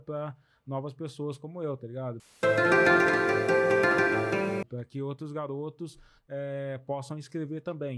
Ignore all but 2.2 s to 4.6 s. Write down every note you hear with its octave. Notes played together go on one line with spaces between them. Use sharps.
A2 C5 E5
F4
F3
G4
A3 F4
G4
E4 F4
G4
A2 G4
F3 G4
A3 G4
F4
E4
G4
A2
G3